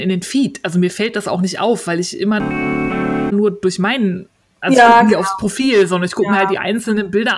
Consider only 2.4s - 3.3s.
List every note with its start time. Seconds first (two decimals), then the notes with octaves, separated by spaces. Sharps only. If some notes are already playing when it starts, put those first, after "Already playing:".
Already playing: D3 F#3 A3 C4
2.51 F#4
2.90 D3 F#3 A3 C4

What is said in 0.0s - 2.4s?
in den Feed. Also mir fällt das auch nicht auf, weil ich immer